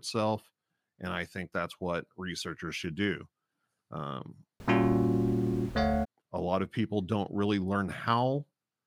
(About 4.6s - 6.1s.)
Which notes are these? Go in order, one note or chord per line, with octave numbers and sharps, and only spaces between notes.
A#2 G3 A#3 C#4 F4 F#4
D2 A3 C#5 F5 F#5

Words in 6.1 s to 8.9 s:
a lot of people don't really learn how